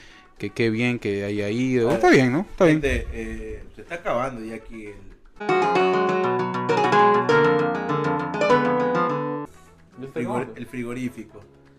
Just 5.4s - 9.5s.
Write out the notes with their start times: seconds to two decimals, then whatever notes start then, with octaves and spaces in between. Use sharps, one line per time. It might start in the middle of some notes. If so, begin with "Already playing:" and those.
Already playing: G#3
5.49 F3 F#4
5.62 F#2 G#4
5.75 F#2 F#3 F#4
5.93 G#3
6.09 F#3
6.24 B2
6.39 F#3
6.54 B2
6.69 F#3 A#4
6.77 G#4
6.84 B2 F#4
6.92 G#3 G#4
6.99 F#3
7.14 B2
7.29 D3 A#3 A#4
7.44 F2
7.59 F2
7.75 G#3
7.89 D3
8.04 F2
8.19 F2
8.34 G#3
8.41 D5
8.49 D3 B3 B4
8.65 F2
8.80 G#3
8.95 F3
9.09 D3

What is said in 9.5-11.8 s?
el, frigor- el frigorífico.